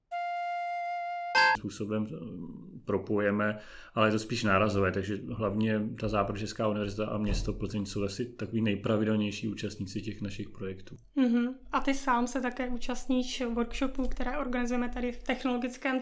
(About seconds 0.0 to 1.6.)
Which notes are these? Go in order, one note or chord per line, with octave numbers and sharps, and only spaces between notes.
F5
C5 A5 A#5 G#6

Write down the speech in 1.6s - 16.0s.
způsobem eh, propojeme, ale je to spíš nárazové, takže hlavně ta Západočeská univerzita a město Plzeň jsou asi takový nejpravidelnější účastníci těch našich projektů. Mm-hmm. A ty sám se také účastníš workshopů, které organizujeme tady v Technologickém